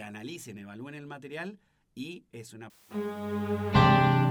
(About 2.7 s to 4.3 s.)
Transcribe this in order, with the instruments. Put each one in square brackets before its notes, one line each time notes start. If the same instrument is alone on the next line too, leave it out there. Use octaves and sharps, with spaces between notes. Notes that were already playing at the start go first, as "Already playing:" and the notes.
[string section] G2 G#3
[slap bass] C3 E3 F#3 [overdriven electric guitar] D4 [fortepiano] G4 C6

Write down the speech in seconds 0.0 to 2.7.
analicen, evalúen el material y es una